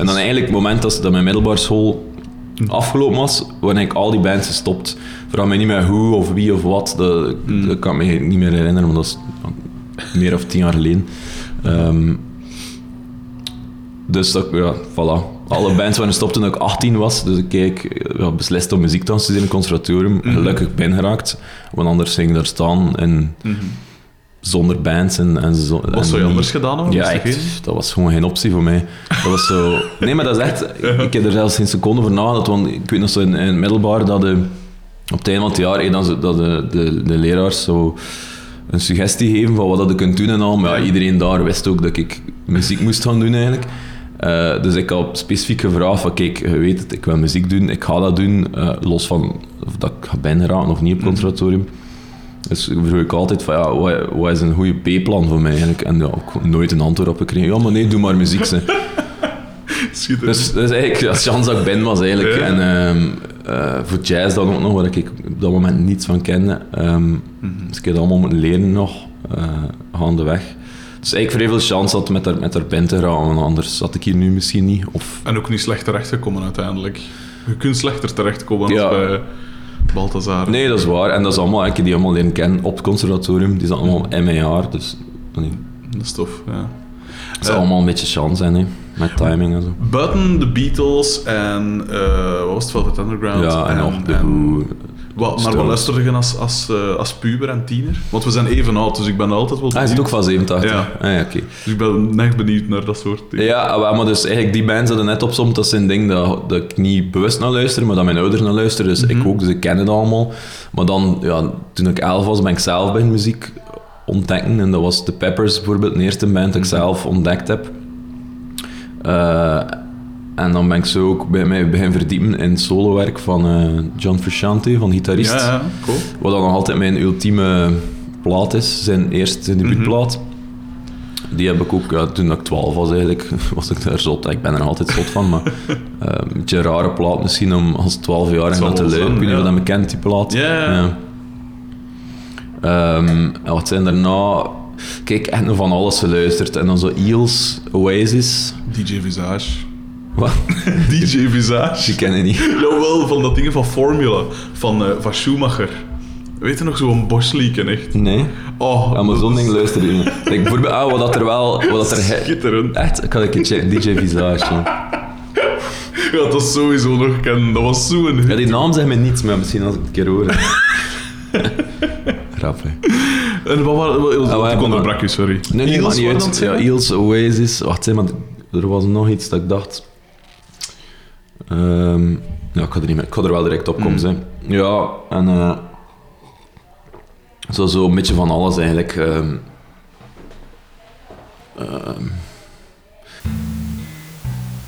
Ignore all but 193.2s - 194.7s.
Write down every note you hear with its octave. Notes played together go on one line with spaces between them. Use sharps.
D#2 A2 D3 E3
D#3
B1